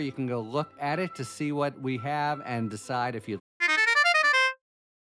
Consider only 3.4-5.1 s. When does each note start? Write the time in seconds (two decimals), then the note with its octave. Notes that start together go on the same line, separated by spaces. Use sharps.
3.61 F4
3.68 D#4
3.77 A4
3.87 A#4
3.95 D5
4.05 F5
4.14 D#5
4.23 D5
4.33 C5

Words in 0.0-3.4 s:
You can go look at it to see what we have and decide if you'd